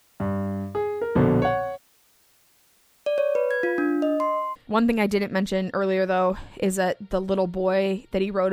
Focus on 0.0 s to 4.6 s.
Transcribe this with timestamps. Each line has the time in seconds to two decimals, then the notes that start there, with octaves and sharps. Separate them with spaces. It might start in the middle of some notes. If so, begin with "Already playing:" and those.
0.20 G2
0.75 G#4
1.01 A#4
1.15 A#1 B2 D3
1.42 C#5 F#5
3.06 D5
3.18 C#5
3.35 B4
3.51 G#6
3.63 F4
3.78 D4
4.02 D#5
4.20 C6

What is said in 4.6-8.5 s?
One thing I didn't mention earlier, though, is that the little boy that he wrote